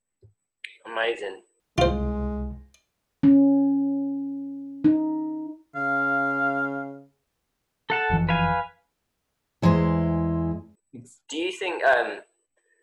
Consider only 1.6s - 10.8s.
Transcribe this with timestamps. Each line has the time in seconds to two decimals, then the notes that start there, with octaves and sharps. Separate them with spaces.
1.78 C2 G#3 F4 C5
3.23 C#4
4.84 D#4
5.76 C#3 F5
7.90 A4 F#5 A5
8.10 F#1 F2 E3
8.29 B4 F5 G#5
9.62 E2 G#3 E4 C5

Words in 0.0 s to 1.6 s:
Amazing.